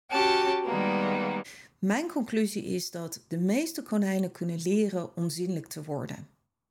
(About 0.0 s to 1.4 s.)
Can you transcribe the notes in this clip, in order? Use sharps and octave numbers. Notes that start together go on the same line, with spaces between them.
C#4 F#4 G4 A5
D#3 G3 G#3 A#3 B3